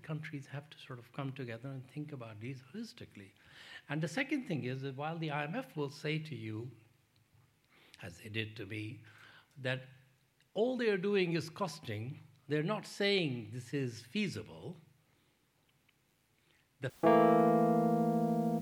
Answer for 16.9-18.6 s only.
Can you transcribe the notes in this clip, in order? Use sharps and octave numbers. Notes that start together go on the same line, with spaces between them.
E3 A3 A#3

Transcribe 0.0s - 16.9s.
countries have to sort of come together and think about these holistically. And the second thing is that while the IMF will say to you, as they did to me, that all they're doing is costing, they're not saying this is feasible. The